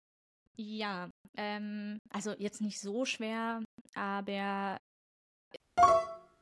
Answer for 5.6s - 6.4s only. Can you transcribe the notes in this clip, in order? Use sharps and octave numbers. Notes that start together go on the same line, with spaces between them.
F5
C#6
E5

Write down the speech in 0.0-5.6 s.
ja, ähm, also jetzt nicht so schwer, aber